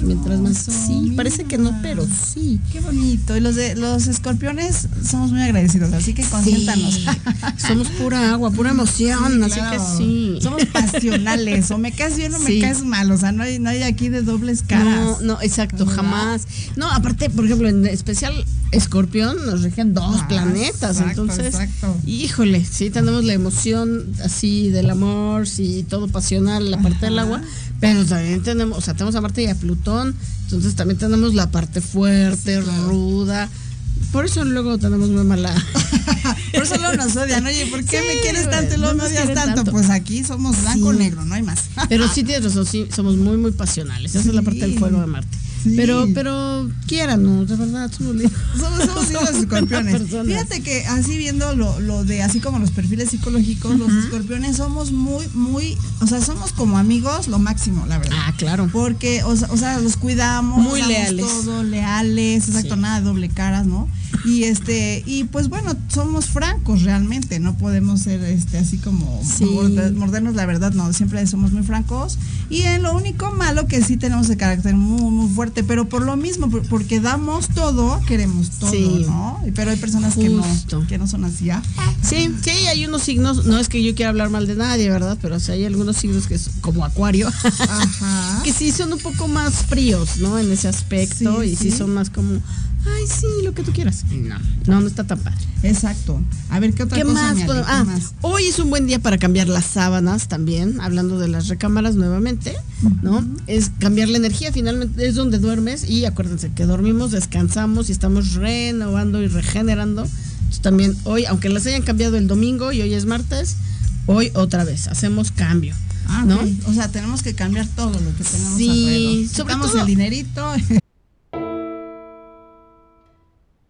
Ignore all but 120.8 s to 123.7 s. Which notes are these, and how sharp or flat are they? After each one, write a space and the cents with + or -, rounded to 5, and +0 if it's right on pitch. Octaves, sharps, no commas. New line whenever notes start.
A3 +40 E4 +0